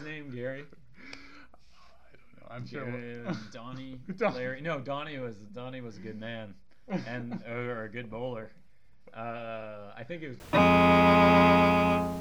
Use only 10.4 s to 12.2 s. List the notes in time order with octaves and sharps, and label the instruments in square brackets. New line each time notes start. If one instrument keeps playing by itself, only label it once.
[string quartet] F2 G#3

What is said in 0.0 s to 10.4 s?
name? Gary. I don't know. I'm sure. Gary, Donnie. Don- Larry. No, Donnie was Donnie was a good man, and or a good bowler. Uh, I think it was